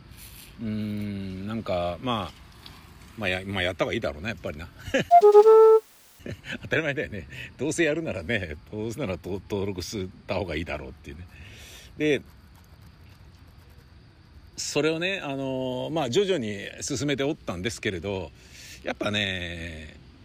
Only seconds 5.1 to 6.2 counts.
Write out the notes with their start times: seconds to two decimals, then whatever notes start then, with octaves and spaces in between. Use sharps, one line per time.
5.11 F5
5.22 G#4
5.33 G#4
5.44 A4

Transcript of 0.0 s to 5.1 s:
うんなんかまあまあや、まあ、やった方がいいだろうねやっぱりな。